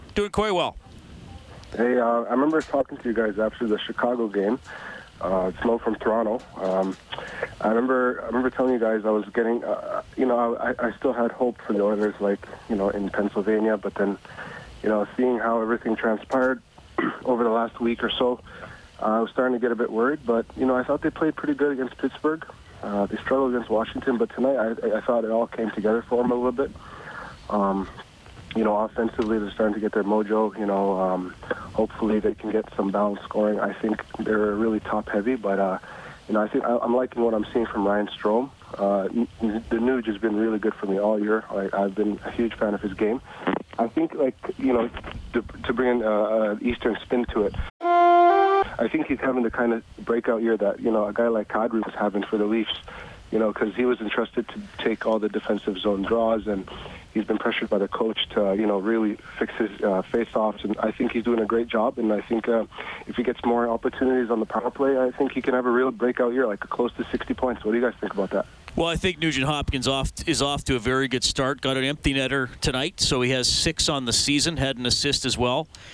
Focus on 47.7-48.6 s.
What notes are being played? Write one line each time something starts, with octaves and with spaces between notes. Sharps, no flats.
F4
G4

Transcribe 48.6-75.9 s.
I think he's having the kind of breakout year that you know a guy like Kadri was having for the Leafs. You know, because he was entrusted to take all the defensive zone draws and he's been pressured by the coach to you know really fix his uh, face-offs, and I think he's doing a great job. And I think uh, if he gets more opportunities on the power play, I think he can have a real breakout year, like close to 60 points. What do you guys think about that? Well, I think Nugent Hopkins off is off to a very good start. Got an empty netter tonight, so he has six on the season. Had an assist as well.